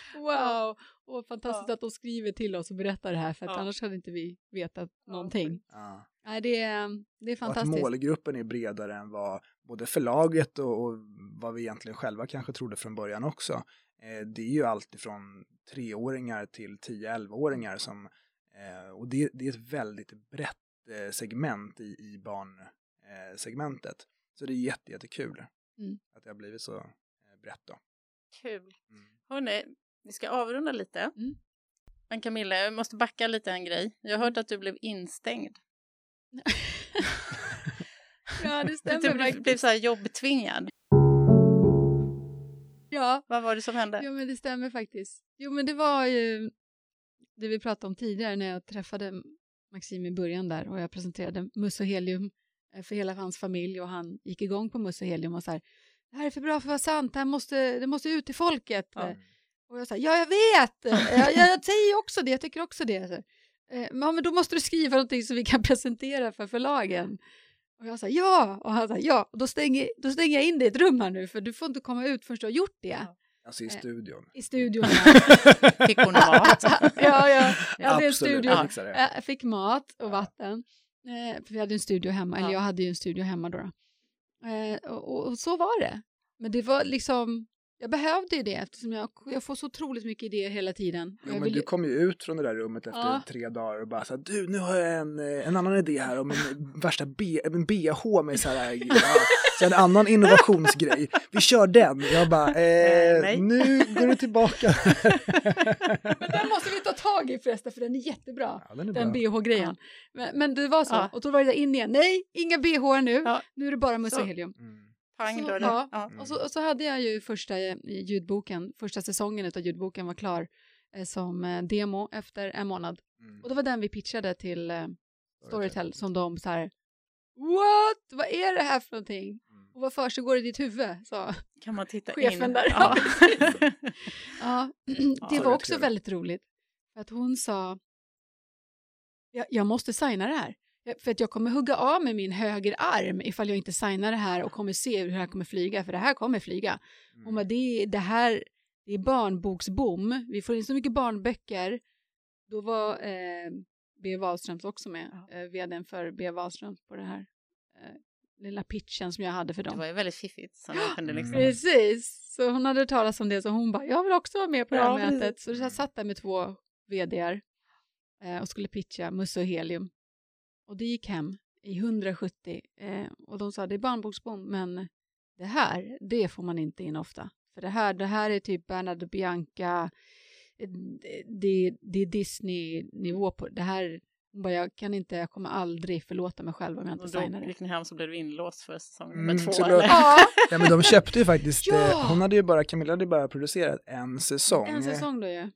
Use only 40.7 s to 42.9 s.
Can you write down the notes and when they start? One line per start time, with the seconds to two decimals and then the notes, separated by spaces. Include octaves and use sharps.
40.92 C#2
41.27 C#3 F#3 A3
41.63 C#2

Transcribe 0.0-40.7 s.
wow, och fantastiskt Ja. att de skriver till oss och berättar det här för att Ja. annars hade inte vi vetat någonting. ja. Nej, det är, det är Och att fantastiskt. målgruppen är bredare än vad både förlaget och, och vad vi egentligen själva kanske trodde från början också. Eh, det är ju allt ifrån treåringar till 10-11-åringar som, eh, och det, det är ett väldigt brett eh, segment i, i barnsegmentet. Eh, så det är jätte, jättekul Mm. att det har blivit så eh, brett då. Kul. Mm. Hörrni, vi ska avrunda lite. Mm. Men Camilla, jag måste backa lite en grej. Jag har hört att du blev instängd. ja, det Du stämmer blev, blev faktiskt. så här jobbtvingad.